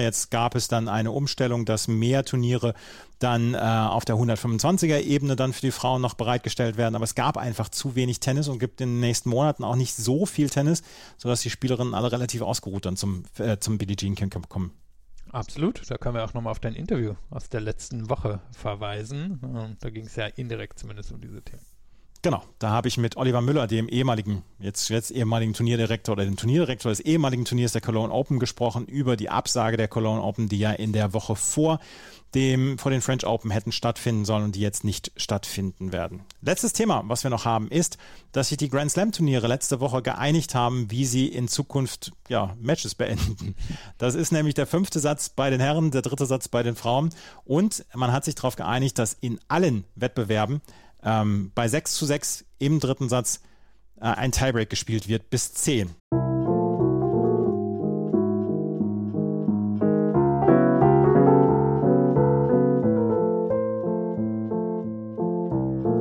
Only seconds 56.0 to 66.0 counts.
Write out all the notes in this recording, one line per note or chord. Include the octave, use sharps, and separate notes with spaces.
C2 E4
A#2 F3 A3 F4
C2 E4 F#4
F4 G4
A#2 F3 A3
F#4 G#4
F#4
G#2 F4 G4
D#3 G#3
G#2 E4 F#4
D#3 G#3
G#2
D#3 G#3
G#2
D#3 G#3
C#2 F4
G4
C#3 F#3 B3 E4 F#4
C#2 F4 G4
F#4 G#4
C#3 F#3 B3
G4 A4
C#2
C#3 F#3 B3
C#2 A4 B4
C#3 F#3 B3
A2 B4
A#4
A4 B4
F3 A3
A2 A#4 C5
F3 A3
A2
F3 A3
A2
F3 A3
C2
A#2 F3 A3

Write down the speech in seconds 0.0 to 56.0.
Jetzt gab es dann eine Umstellung, dass mehr Turniere dann äh, auf der 125er Ebene dann für die Frauen noch bereitgestellt werden. Aber es gab einfach zu wenig Tennis und gibt in den nächsten Monaten auch nicht so viel Tennis, sodass die Spielerinnen alle relativ ausgeruht dann zum, äh, zum Billie Jean King kommen. Absolut, da können wir auch nochmal auf dein Interview aus der letzten Woche verweisen. Da ging es ja indirekt zumindest um diese Themen. Genau, da habe ich mit Oliver Müller, dem ehemaligen, jetzt, jetzt ehemaligen Turnierdirektor oder dem Turnierdirektor des ehemaligen Turniers der Cologne Open gesprochen, über die Absage der Cologne Open, die ja in der Woche vor dem, vor den French Open hätten stattfinden sollen und die jetzt nicht stattfinden werden. Letztes Thema, was wir noch haben, ist, dass sich die Grand Slam Turniere letzte Woche geeinigt haben, wie sie in Zukunft, ja, Matches beenden. Das ist nämlich der fünfte Satz bei den Herren, der dritte Satz bei den Frauen und man hat sich darauf geeinigt, dass in allen Wettbewerben ähm, bei 6 zu 6 im dritten Satz äh, ein Tiebreak gespielt wird bis 10.